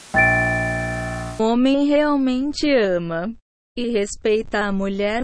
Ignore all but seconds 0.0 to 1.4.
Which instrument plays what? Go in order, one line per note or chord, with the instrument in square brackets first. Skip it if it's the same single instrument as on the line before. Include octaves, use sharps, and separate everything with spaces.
[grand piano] A#1 [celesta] G5 A6 D7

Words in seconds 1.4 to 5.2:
homem realmente ama e respeita a mulher